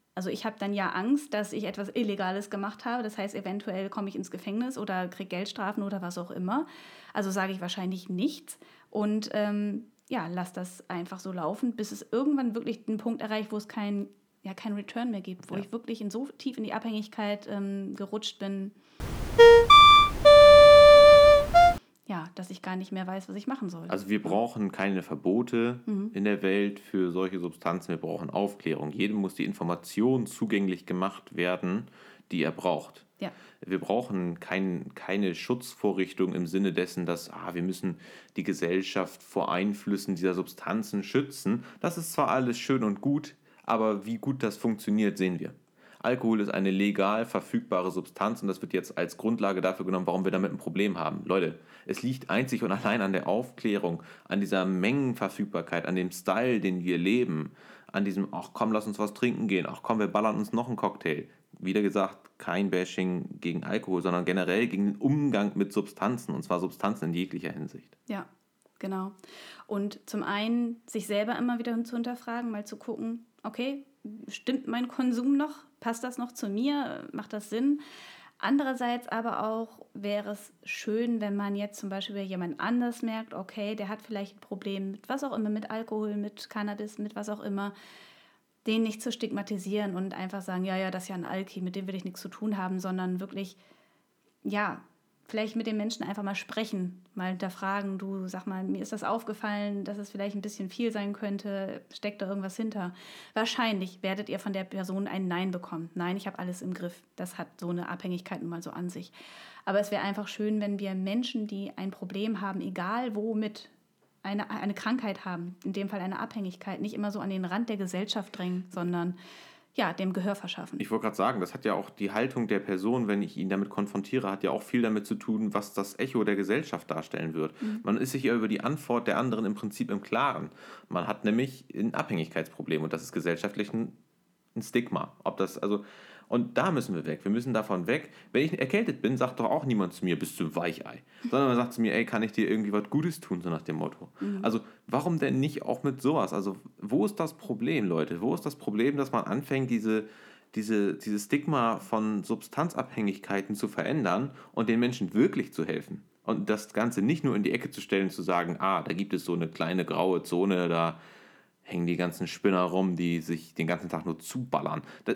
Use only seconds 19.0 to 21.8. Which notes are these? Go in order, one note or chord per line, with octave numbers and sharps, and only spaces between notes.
A#4
D6
D5
F5